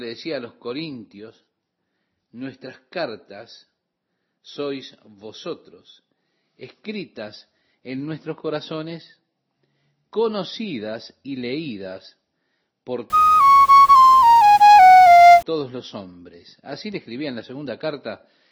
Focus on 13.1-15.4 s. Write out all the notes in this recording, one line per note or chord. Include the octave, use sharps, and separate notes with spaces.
D#6
C#6
C#6
C#6
C6
A#5
G#5
G#5
F#5
F5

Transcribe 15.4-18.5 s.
todos los hombres. Así le escribía en la segunda carta,